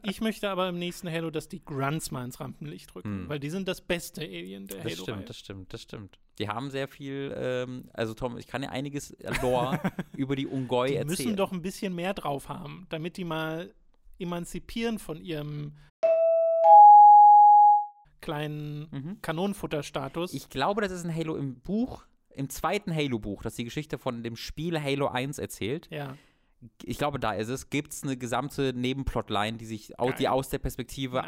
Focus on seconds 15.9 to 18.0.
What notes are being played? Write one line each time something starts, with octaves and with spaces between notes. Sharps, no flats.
E5
G#5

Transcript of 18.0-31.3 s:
kleinen Kanonenfutterstatus. Mhm. Ich glaube, das ist ein Halo im Buch, im zweiten Halo-Buch, das die Geschichte von dem Spiel Halo 1 erzählt. ja. Ich glaube, da ist es. Gibt es eine gesamte Nebenplotline, die sich au- Geil. die aus der Perspektive Nice.